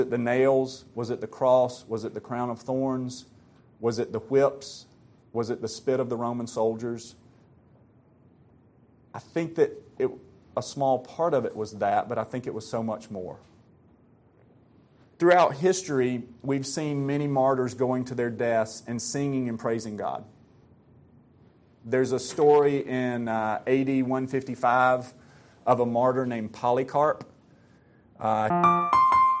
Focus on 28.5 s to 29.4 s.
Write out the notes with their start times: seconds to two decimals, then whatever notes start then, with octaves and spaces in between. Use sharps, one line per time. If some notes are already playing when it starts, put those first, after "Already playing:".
Already playing: F3
28.64 D6
28.93 C6
29.12 C6